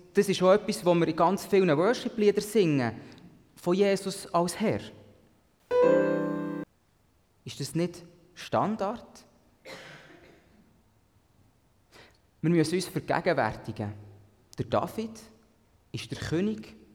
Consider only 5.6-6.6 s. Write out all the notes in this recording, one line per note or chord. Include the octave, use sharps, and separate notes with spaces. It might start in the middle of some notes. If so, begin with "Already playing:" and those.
B4
E3 G3 D4 C5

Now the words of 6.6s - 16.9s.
Ist das nicht Standard? Wir müssen uns vergegenwärtigen. Der David ist der König